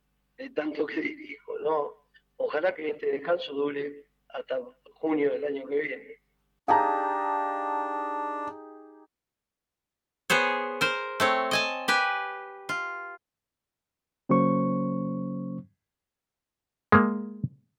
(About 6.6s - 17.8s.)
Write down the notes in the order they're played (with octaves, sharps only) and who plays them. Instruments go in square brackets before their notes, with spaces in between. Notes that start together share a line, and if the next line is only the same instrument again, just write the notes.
[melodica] D4 [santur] D#4 G4 G#4 [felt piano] F5 A5 A#5
[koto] B3 G#4 C5 C#5
A#4 C5
A3 C4 C#5
D#5 G#5 A5
G4 B4 G#5
F4
[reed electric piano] C#3 F#3 A#3 C#4 C5 C#6
[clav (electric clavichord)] G#3 A#3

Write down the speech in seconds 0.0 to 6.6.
de tanto que dirijo, ¿no? Ojalá que este descanso dure hasta junio del año que viene.